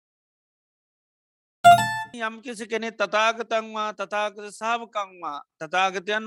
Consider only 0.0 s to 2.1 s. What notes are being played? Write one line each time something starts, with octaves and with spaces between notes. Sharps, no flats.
F5
D#6
A5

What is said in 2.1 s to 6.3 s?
යම්කිසි කෙනෙ තතාගතන්වා තතාගත සාාවකංවා තතාගතයන්